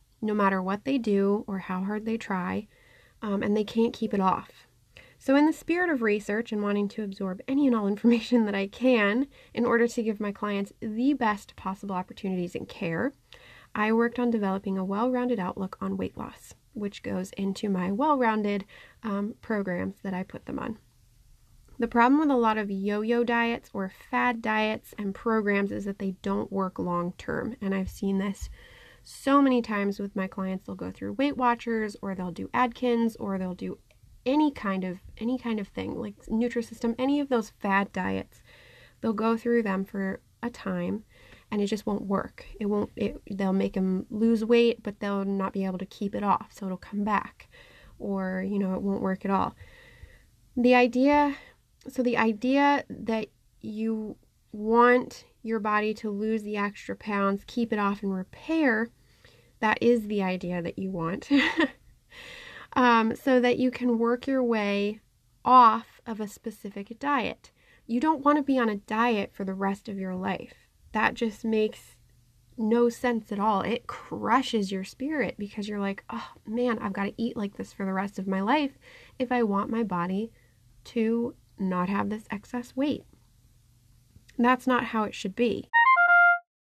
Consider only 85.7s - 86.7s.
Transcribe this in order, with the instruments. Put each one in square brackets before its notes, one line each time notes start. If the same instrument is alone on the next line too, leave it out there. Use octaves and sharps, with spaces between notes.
[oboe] A#5
C6
F5
F5